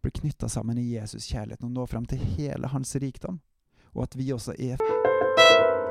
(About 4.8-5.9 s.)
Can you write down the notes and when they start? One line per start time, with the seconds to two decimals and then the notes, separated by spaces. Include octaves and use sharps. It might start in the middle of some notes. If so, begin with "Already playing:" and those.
Already playing: A4
4.89 B4
5.05 C5
5.21 C5
5.37 B4 E5
5.50 A#4
5.59 B4